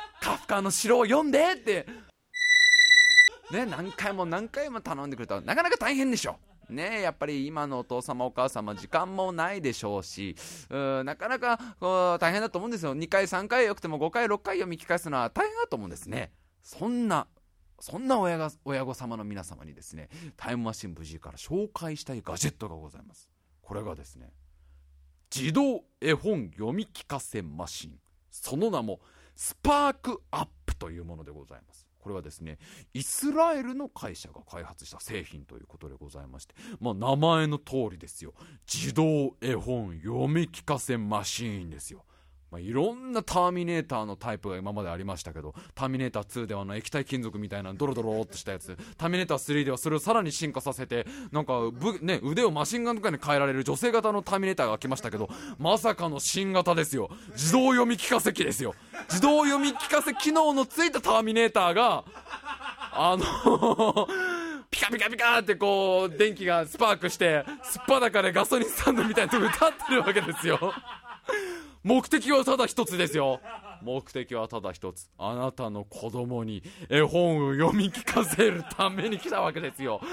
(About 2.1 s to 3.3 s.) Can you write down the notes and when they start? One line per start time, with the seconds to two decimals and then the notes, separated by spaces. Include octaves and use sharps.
2.32 B6